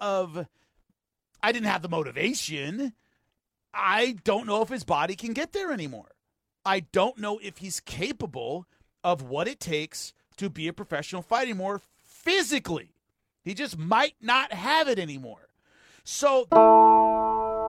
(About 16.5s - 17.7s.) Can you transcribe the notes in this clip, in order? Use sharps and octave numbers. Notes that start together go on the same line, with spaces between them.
A3 E4